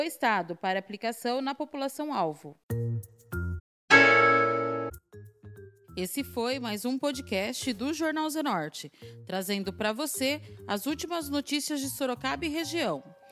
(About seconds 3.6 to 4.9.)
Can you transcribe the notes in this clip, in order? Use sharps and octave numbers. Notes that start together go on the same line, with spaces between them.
A#2 C#4 E4 A4 C#5 G#5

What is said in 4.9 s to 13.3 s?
Esse foi mais um podcast do Jornal Zenorte, trazendo para você as últimas notícias de Sorocaba e região.